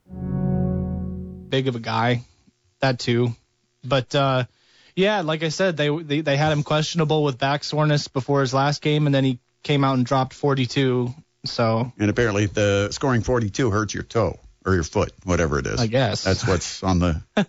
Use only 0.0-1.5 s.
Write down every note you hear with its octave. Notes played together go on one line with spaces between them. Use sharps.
F1 E2 C#3 F#3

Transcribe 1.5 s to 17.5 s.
big of a guy, that too. But uh, yeah, like I said, they, they they had him questionable with back soreness before his last game, and then he came out and dropped 42. So And apparently, the scoring 42 hurts your toe or your foot, whatever it is. I guess. That's what's on the